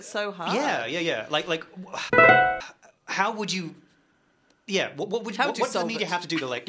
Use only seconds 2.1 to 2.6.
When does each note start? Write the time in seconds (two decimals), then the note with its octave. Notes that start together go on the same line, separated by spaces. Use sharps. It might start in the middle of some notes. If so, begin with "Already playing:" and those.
2.13 B4
2.18 E5
2.23 C5
2.29 F#5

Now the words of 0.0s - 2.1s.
so hard? Yeah, yeah, yeah. Like, like,